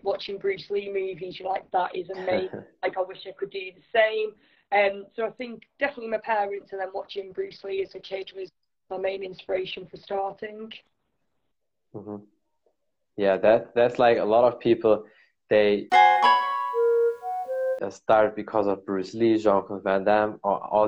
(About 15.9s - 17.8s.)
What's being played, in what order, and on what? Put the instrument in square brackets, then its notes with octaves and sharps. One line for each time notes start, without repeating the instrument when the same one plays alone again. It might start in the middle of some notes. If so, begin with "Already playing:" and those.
[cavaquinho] F#4 C5 G#5
C#5 B5 C#6
[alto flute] A#4
F#5
C5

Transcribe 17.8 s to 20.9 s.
uh, start because of Bruce Lee, Jean Claude Van Damme, or all